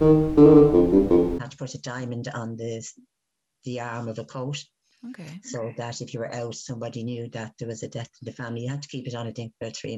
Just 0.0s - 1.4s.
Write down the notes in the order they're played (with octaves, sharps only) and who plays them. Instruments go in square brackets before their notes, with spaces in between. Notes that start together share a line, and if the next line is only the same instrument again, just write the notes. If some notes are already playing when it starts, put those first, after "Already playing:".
[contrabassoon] D#3
D3
D#3
D3
F2
G2
F2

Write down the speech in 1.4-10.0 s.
have to put a diamond on the the arm of a coat. Okay. So that if you were out, somebody knew that there was a death in the family. You had to keep it on, I think, for three